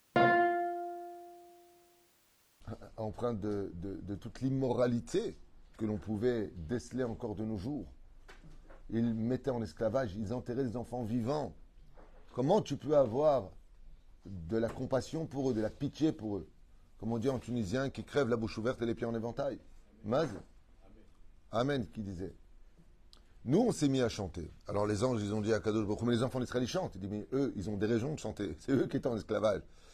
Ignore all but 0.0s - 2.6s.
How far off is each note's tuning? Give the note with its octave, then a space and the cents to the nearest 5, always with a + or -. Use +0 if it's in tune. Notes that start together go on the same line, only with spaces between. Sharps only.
F4 +0 F5 +10